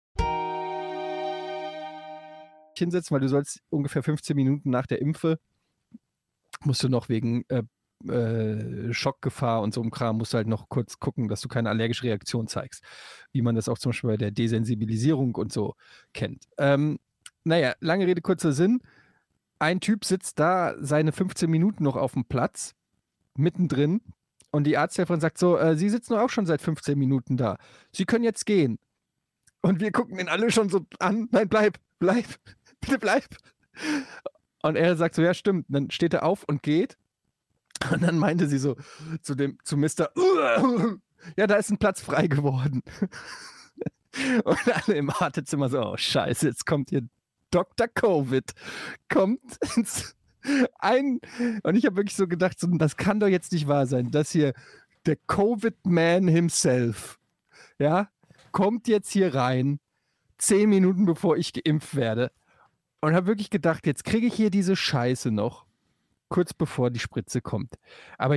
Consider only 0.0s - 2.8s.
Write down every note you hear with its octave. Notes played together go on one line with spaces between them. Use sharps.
E3 D#4 F#4 A#4 G5